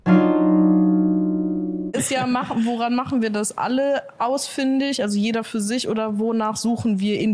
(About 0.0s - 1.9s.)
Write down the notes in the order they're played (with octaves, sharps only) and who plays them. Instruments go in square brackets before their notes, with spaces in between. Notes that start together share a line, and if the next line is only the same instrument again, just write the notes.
[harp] F#3 D4 D#4 F4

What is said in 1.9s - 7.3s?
ist ja, woran machen wir das alle ausfindig? Also jeder für sich oder wonach suchen wir in